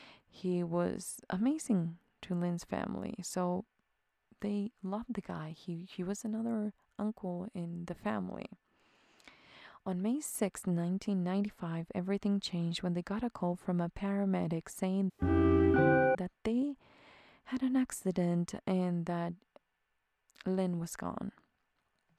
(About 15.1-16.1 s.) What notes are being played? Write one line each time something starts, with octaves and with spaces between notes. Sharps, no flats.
F2 C#4 E4 G4
D3 C4 C5 G5 F#6